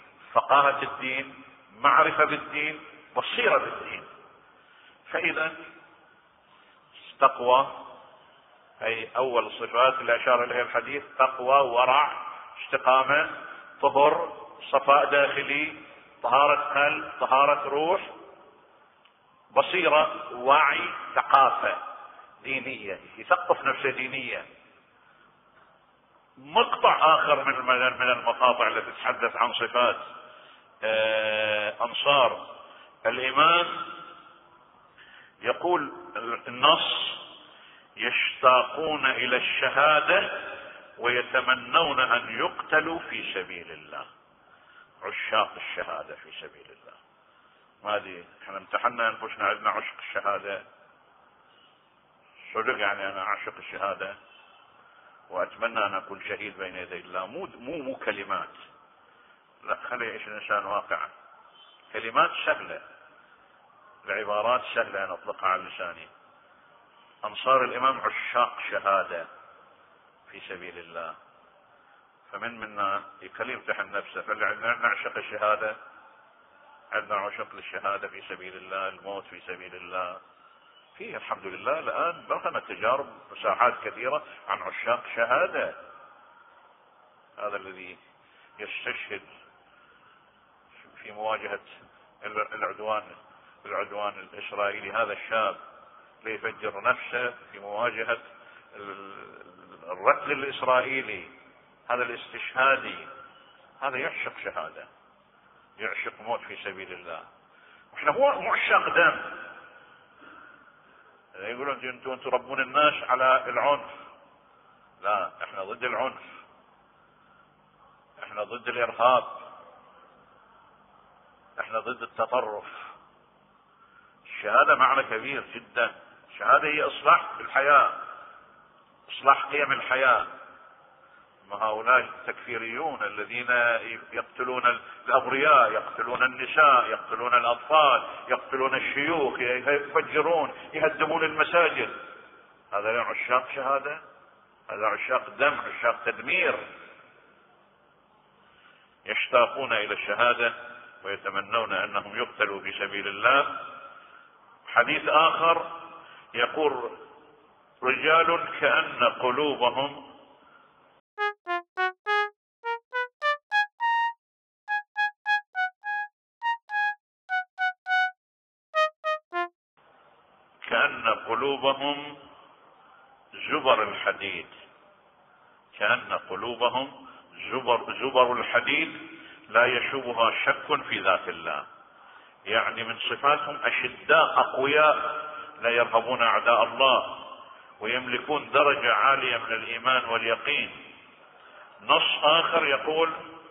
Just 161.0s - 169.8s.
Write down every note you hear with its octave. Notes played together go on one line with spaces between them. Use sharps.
G#4
F4
F#4
G#4
A#4
B4
D5
G#5
A#5
G#5
G#5
G#5
F#5
G#5
A#5
G#5
F#5
F#5
F#5
D#5
D#5
F4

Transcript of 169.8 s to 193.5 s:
كأن قلوبهم زبر الحديد. كأن قلوبهم زبر زبر الحديد لا يشوبها شك في ذات الله. يعني من صفاتهم أشداء أقوياء لا يرهبون أعداء الله. ويملكون درجة عالية من الإيمان واليقين. نص آخر يقول